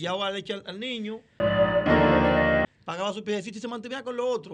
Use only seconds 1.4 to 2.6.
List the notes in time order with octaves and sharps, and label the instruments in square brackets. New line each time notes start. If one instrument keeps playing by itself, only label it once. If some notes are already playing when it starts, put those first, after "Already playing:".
Already playing: [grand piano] A#1 G#2 F3 G#3 [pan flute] D5
[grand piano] D#2 D3 F3 A#3 [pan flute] D#5
[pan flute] D5
C5
D5
D#5